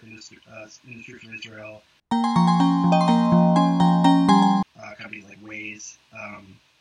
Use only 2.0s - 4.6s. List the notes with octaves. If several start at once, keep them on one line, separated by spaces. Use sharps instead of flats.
A#3 G5 A#5
G#5 C6
F3 A#5 C#6
G#5 C6
C#4 G5 A#5
F3
D#5 G5
C6
A#3 G5 A#5
F3
C#4 G#5 C6
F3 G5 A#5
C#4 G5 A#5
G3 G#5 C6
G#5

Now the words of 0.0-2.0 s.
industry, uh, industry from Israel,